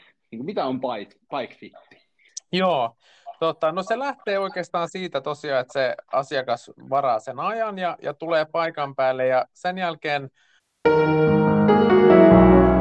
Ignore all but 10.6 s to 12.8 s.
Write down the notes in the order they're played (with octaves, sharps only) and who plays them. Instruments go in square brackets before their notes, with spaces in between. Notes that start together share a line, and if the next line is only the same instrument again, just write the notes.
[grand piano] D#3 [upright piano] A#4
[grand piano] D#3
G#2
G#2
[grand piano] A#3 [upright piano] G#4
[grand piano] A#3 [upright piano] F#4
[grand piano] F#3 [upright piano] E4
[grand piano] B1
C#4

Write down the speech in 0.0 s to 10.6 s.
Niin kuin, mitä on bike, bike fitti? Joo, tota, no se lähtee oikeastaan siitä tosiaan, että se asiakas varaa sen ajan ja, ja tulee paikan päälle ja sen jälkeen